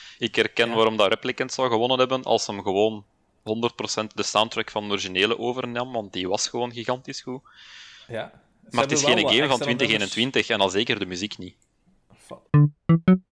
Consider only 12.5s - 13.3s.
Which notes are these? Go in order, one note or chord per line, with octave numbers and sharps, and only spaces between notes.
D3
E3
F#3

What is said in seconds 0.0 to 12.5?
Ik herken Ja. waarom dat Replicant zou gewonnen hebben als hem gewoon 100% de soundtrack van de originele overnam, want die was gewoon gigantisch goed. Ja. Ze Maar het is geen game van extra 2021 en al zeker de muziek niet.